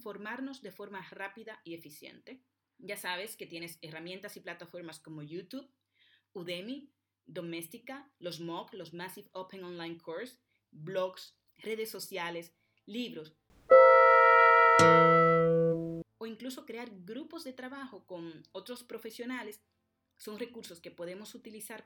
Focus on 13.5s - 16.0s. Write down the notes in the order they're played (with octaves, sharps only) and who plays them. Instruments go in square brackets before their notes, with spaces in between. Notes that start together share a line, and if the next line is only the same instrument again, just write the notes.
[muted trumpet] A#4 [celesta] C5 [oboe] E5
[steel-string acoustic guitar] E3